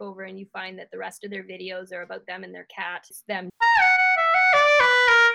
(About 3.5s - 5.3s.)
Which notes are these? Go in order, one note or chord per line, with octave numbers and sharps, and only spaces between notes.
A#5
F#5
F#5
E5
F#5
D5
B4
A#4